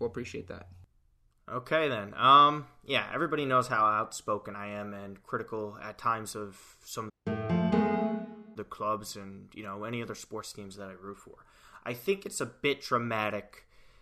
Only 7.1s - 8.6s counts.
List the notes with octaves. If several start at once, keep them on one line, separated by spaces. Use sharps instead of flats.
A2 A3
F3
G#3 A3 B3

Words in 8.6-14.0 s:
the clubs and, you know, any other sports teams that I root for. I think it's a bit dramatic